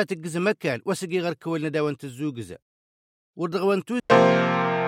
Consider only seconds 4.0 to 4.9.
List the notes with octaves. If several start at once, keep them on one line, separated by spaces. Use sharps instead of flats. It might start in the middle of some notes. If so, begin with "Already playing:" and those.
C3 F3 A#3 C5